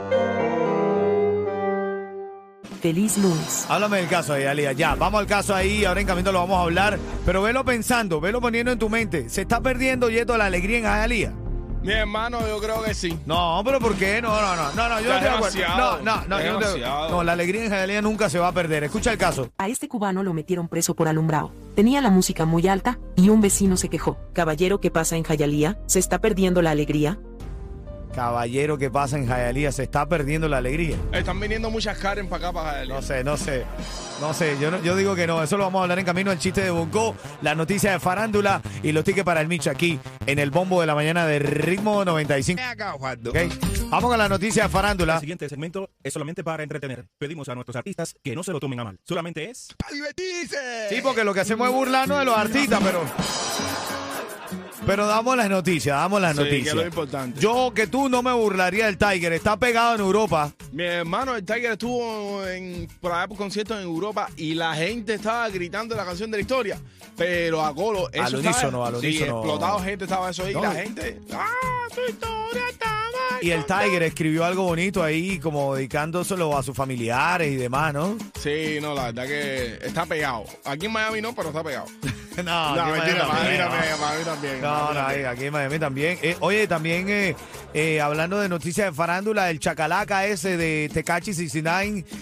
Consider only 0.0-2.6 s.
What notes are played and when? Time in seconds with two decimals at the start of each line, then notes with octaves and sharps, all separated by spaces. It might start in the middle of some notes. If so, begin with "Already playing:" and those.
Already playing: G2
0.11 A#3 C5
0.30 C5
0.38 E3 A#4
0.64 G3 G#4
0.92 G2
1.17 G2
1.44 G3 G4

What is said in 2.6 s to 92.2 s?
Feliz lunes. Háblame del caso, Jayalía. Ya, vamos al caso ahí. Ahora en camino lo vamos a hablar. Pero velo pensando, velo poniendo en tu mente. ¿Se está perdiendo, Yeto, la alegría en Jayalía? Mi hermano, yo creo que sí. No, pero ¿por qué? No, no, no, no, no, yo no estoy de acuerdo. No, no, no, yo no, estoy- no, la alegría en Jayalía nunca se va a perder. Escucha el caso. A este cubano lo metieron preso por alumbrado. Tenía la música muy alta y un vecino se quejó. Caballero, ¿qué pasa en Jayalía? ¿Se está perdiendo la alegría? Caballero, ¿qué pasa en Jayalía? Se está perdiendo la alegría. Están viniendo muchas Karen para acá, para No sé, no sé. No sé, yo, no- yo digo que no. Eso lo vamos a hablar en camino. El chiste de Bongo, la noticia de farándula y los tickets para el Micho aquí en el bombo de la mañana de ritmo 95. Acá, Juando. ¿ok? Vamos con la noticia farándula. El siguiente segmento es solamente para entretener. Pedimos a nuestros artistas que no se lo tomen a mal. Solamente es ¡A divertirse! Sí, porque lo que hacemos es burlarnos de los artistas, pero. Pero damos las noticias, damos las Sí, que noticias. es lo importante. Yo que tú no me burlaría del Tiger, está pegado en Europa. Mi hermano, el Tiger estuvo en, por allá por conciertos en Europa y la gente estaba gritando la canción de la historia. Pero a Colo, eso Al unísono, al Sí, unísono. explotado gente estaba eso ahí. No. Y la gente, ¡ah, tu historia estaba! Y el Tiger escribió algo bonito ahí, como dedicándoselo a sus familiares y demás, ¿no? Sí, no, la verdad que está pegado. Aquí en Miami no, pero está pegado. No, No, aquí en mentira, Miami Miami también, también, Miami también. No, no, ahí, aquí en Miami también. Eh, oye, también eh, eh, hablando de noticias de farándula, el chacalaca ese de Tecachi 69